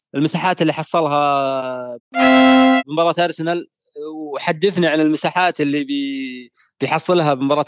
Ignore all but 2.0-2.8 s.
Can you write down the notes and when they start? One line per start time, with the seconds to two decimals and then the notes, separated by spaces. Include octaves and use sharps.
2.15 C4 E5 F5